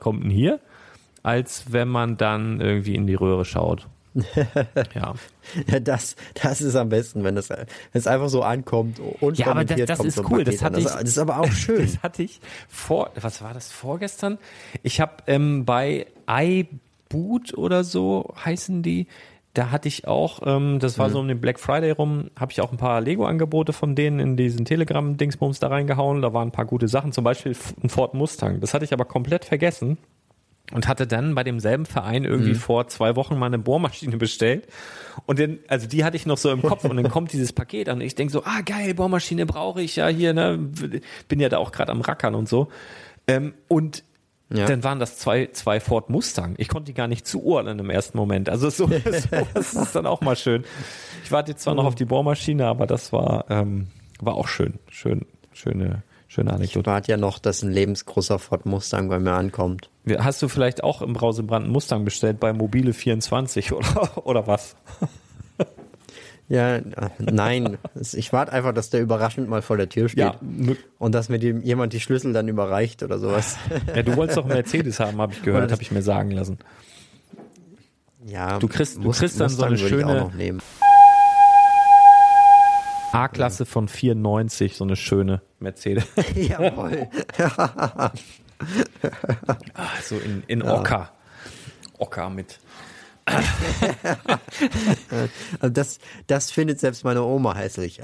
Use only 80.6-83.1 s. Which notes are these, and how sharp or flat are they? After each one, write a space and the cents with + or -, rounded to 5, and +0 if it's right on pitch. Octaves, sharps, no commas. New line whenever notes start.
G#5 -45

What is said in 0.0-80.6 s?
kommt denn hier? Als wenn man dann irgendwie in die Röhre schaut. ja. ja, das, das ist am besten, wenn das, wenn es einfach so ankommt und ja, aber das, das ist cool. Das, hatte ich, das ist aber auch schön. Das hatte ich vor, was war das vorgestern? Ich habe ähm, bei iBoot oder so heißen die, da hatte ich auch, ähm, das war mhm. so um den Black Friday rum, habe ich auch ein paar Lego-Angebote von denen in diesen Telegram-Dingsbums da reingehauen. Da waren ein paar gute Sachen, zum Beispiel ein Ford Mustang. Das hatte ich aber komplett vergessen und hatte dann bei demselben Verein irgendwie mhm. vor zwei Wochen mal eine Bohrmaschine bestellt. Und dann, also die hatte ich noch so im Kopf und dann kommt dieses Paket an und ich denk so, ah geil, Bohrmaschine brauche ich ja hier, ne? Bin ja da auch gerade am Rackern und so. Ähm, und Ja. dann waren das zwei, zwei Ford Mustang. Ich konnte die gar nicht zuordnen im ersten Moment. Also so, so das ist dann auch mal schön. Ich warte jetzt zwar noch auf die Bohrmaschine, aber das war, ähm, war auch schön. Schön, schöne, schöne Ich Anekdote. warte ja noch, dass ein lebensgroßer Ford Mustang bei mir ankommt. Hast du vielleicht auch im Brausebrand einen Mustang bestellt bei Mobile 24 oder, oder was? Ja, nein. Ich warte einfach, dass der überraschend mal vor der Tür steht. Ja, Und dass mir die, jemand die Schlüssel dann überreicht oder sowas. Ja, du wolltest doch einen Mercedes haben, habe ich gehört, habe ich mir sagen lassen. Ja, Du kriegst, du Mus- kriegst dann so eine Mustang ich auch schöne.